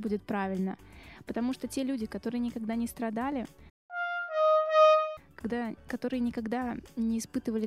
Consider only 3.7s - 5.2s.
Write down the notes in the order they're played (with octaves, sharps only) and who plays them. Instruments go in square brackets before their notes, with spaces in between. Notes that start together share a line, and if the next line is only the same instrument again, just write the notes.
[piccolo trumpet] F5
D#5
D#5